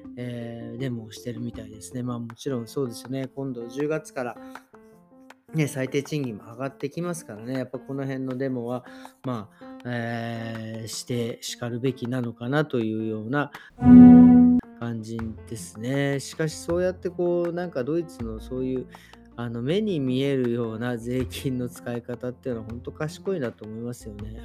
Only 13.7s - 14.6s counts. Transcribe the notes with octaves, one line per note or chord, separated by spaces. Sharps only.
F2 C#3 B3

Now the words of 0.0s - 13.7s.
えー、デモをしてるみたいですね。まあ、もちろんそうですよね、今度10月から、ね、最低賃金も上がってきますからね、やっぱこの辺のデモは、まあ、えー、してしかるべきなのかなというような